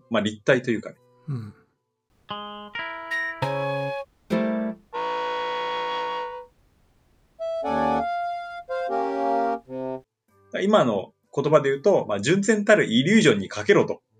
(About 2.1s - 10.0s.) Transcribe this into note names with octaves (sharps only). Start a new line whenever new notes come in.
G#3
E4 A#4
A#6
C#3 C5 C#5 G#5 A#5
G3 A3 E4 G4 A#4 C5
B4 A#5 C#6
E5
D#2 C#4 A4 D5 F#5 G#5
F5
C5 F5
A#3 C#4 G4 A#4
C3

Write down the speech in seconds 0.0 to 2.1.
まあ、立体というかね。うん。